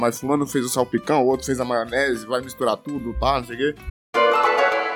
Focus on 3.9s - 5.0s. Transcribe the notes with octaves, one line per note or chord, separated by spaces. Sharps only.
A#3 F4 B4 D5
D#5 A5 E6
A4 B4 G#5 C#6
F#4 C#5 E5 F5
E4